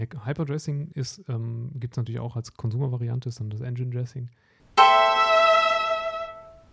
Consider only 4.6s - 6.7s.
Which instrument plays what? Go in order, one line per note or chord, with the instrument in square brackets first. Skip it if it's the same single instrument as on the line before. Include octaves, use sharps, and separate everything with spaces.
[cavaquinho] A4 C5 G5 [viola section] E5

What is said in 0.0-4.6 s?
Hyperdressing ähm, gibt es natürlich auch als Konsumervariante, ist dann das Engine Dressing.